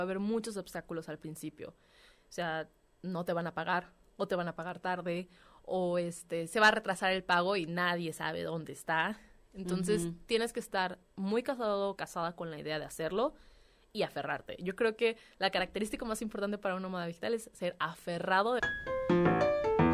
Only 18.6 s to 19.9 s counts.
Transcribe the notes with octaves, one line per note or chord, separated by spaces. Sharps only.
G#6
C5
F3
A1
D5
A4
E2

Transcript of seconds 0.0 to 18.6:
a haber muchos obstáculos al principio. O sea, no te van a pagar, o te van a pagar tarde, o este, se va a retrasar el pago y nadie sabe dónde está. Entonces, tienes que estar muy casado o casada con la idea de hacerlo y aferrarte. Yo creo que la característica más importante para un nómada digital es ser aferrado de